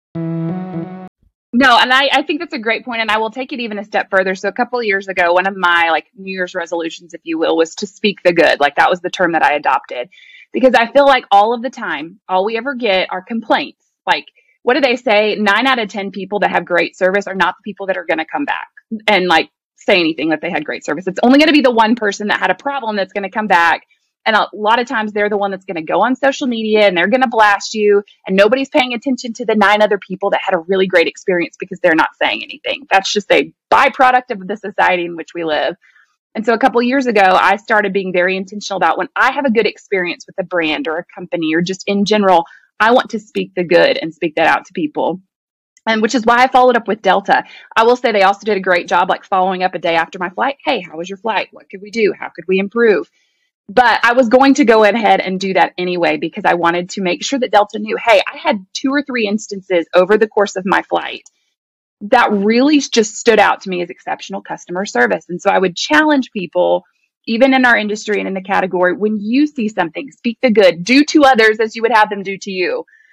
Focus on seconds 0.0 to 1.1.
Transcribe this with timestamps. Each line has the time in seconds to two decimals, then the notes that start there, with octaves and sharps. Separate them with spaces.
0.15 E3
0.49 F#3
0.73 E3
0.83 F#3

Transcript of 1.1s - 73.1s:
No, and I, I think that's a great point, and I will take it even a step further. So a couple of years ago, one of my like New Year's resolutions, if you will, was to speak the good. Like that was the term that I adopted, because I feel like all of the time, all we ever get are complaints. Like, what do they say? Nine out of ten people that have great service are not the people that are going to come back and like say anything that they had great service. It's only going to be the one person that had a problem that's going to come back and a lot of times they're the one that's going to go on social media and they're going to blast you, and nobody's paying attention to the nine other people that had a really great experience because they're not saying anything. That's just a byproduct of the society in which we live. And so a couple years ago, I started being very intentional about when I have a good experience with a brand or a company or just in general, I want to speak the good and speak that out to people. And which is why I followed up with Delta. I will say they also did a great job, like following up a day after my flight. Hey, how was your flight? What could we do? How could we improve? But I was going to go ahead and do that anyway because I wanted to make sure that Delta knew hey, I had two or three instances over the course of my flight that really just stood out to me as exceptional customer service. And so I would challenge people, even in our industry and in the category, when you see something, speak the good, do to others as you would have them do to you.